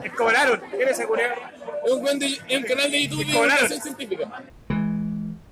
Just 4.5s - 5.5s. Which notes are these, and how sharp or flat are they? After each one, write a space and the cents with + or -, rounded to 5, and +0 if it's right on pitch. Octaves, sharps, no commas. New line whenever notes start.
E3 +0 G#3 +25